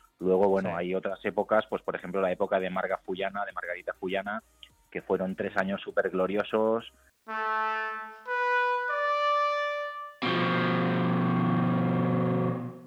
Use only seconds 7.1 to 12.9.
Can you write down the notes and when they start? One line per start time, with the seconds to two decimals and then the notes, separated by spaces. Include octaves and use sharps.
7.29 A3
8.28 B4
8.90 D5
10.23 B2 F3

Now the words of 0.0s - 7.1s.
Luego, bueno, hay otras épocas, pues por ejemplo la época de Marga Fullana, de Margarita Fullana, que fueron tres años súper gloriosos,